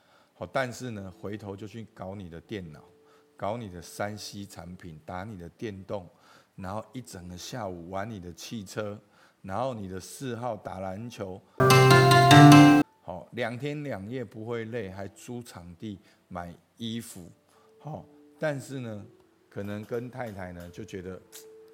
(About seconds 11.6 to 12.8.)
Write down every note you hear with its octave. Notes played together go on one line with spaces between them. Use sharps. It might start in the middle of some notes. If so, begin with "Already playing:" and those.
Already playing: C3 G3
C4
F4
F4
D3
C4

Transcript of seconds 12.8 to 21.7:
好，两天两夜不会累，还租场地买衣服，好，但是呢。可能跟太太呢就觉得，